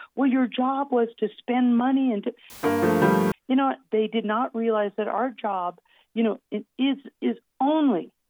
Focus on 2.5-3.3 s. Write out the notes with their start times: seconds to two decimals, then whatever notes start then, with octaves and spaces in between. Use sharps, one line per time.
2.63 G2 A#3
2.82 F3 A3
3.02 F3 G3